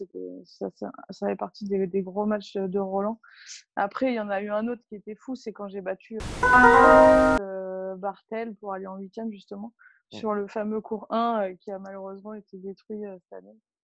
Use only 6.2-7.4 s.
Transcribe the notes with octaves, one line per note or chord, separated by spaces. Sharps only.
B4
B3
A#4
C4
D#4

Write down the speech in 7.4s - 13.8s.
euh, Bartel pour aller en huitième justement sur le fameux cours 1 euh, qui a malheureusement été détruit euh, cette année.